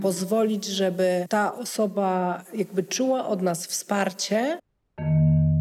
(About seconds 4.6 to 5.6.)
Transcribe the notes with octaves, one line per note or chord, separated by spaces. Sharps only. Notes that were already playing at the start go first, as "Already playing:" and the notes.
F2 D#3 A#3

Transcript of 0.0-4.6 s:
Pozwolić, żeby ta osoba jakby czuła od nas wsparcie,